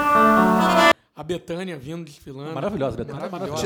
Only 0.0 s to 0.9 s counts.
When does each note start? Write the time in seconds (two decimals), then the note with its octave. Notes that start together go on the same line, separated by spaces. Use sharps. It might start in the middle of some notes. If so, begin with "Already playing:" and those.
Already playing: D4
0.15 A3
0.37 F#3
0.59 B3 E4
0.68 F4
0.75 D4 E4